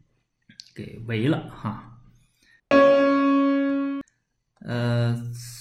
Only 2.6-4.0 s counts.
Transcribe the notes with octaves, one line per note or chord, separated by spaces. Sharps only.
C#4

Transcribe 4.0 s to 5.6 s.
呃，